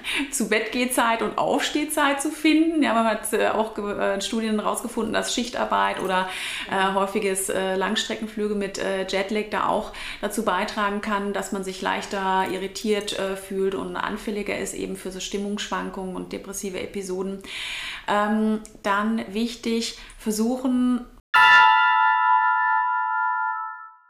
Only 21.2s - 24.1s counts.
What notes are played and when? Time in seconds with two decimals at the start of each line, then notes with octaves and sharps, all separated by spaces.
21.34 A5 B5 E6 F6 A6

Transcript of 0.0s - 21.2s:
zu Bett Zeit und Aufstehzeit zu finden. Ja, man hat äh, auch äh, Studien herausgefunden, dass Schichtarbeit oder äh, häufiges äh, Langstreckenflüge mit äh, Jetlag da auch dazu beitragen kann, dass man sich leichter irritiert äh, fühlt und anfälliger ist eben für so Stimmungsschwankungen und depressive Episoden. Ähm, dann wichtig, versuchen